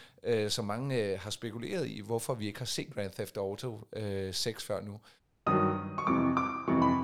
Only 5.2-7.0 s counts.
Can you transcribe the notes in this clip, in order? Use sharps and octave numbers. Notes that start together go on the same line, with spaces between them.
G2 D#3 F#3 D#6
C#6
F2 C3 E3 D6
D6
F2 C3 E3 C#6
B5